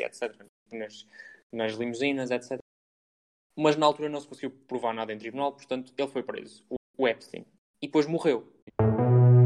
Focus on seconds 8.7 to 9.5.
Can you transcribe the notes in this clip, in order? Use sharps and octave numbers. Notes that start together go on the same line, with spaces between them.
A2
B2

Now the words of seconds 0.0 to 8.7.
e etc. Nas, nas limusinas, etc. Mas na altura não se conseguiu provar nada em tribunal, portanto ele foi preso, o Epstein. E depois morreu.